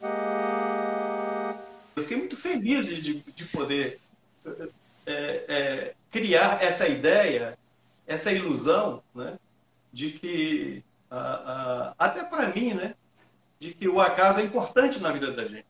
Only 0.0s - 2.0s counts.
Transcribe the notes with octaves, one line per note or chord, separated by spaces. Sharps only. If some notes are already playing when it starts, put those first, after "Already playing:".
G#3 A#3 G4 D#5 F#5